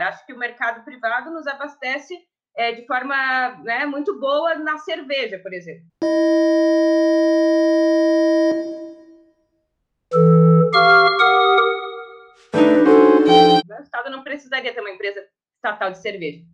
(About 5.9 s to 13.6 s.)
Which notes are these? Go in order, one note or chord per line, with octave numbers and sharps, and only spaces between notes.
E4 D#5
E3 A4
G4 F5 C#6 F6
G4 A#4 F#5 D#6
G3 A3 D4 D#4 B4
C#4 F#4 A4 C5
F3 G5